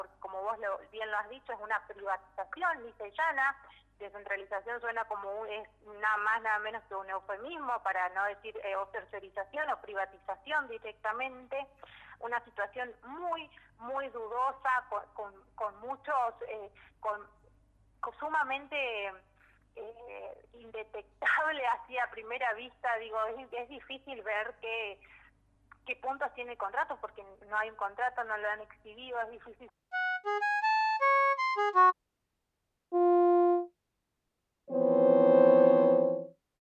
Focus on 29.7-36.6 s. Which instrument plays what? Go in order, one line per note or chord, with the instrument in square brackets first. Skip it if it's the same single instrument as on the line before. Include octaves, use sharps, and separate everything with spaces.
[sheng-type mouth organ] F#5
G#4
G#5
A5
C#5
C6
G#4
F#4
[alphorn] F4
[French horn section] E3 F3 B3 C4 C5 C#5